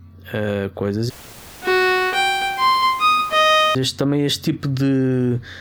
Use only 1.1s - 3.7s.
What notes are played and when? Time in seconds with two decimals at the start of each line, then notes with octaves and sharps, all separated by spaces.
1.63 F#4
2.14 G5
2.58 C6
3.00 D#6
3.31 D#5